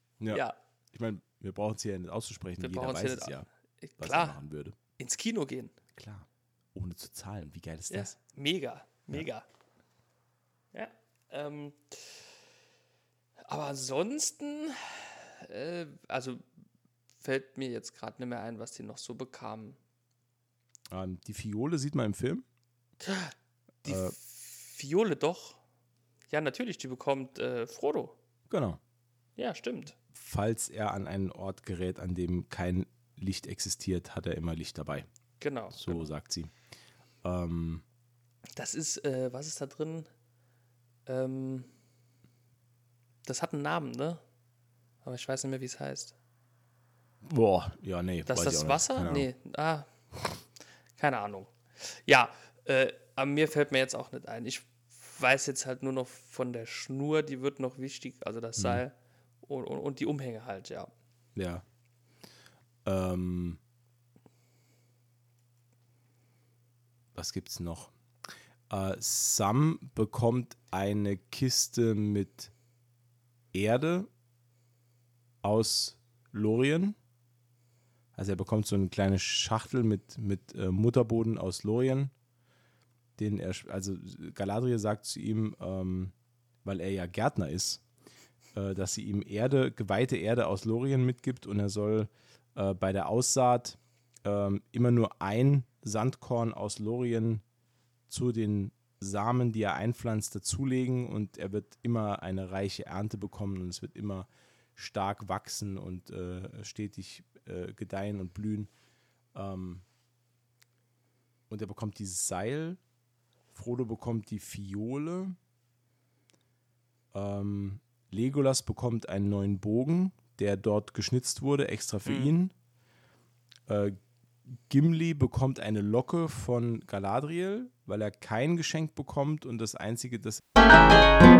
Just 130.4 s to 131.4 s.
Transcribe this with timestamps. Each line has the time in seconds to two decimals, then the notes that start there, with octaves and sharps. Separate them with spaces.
130.56 G1 A3 A#3 C#4 G4 E5
130.70 C#3 E3 E5 A#5 F#6 G6
130.90 G#4 D#5 G#5
131.02 C#5
131.20 F3 B3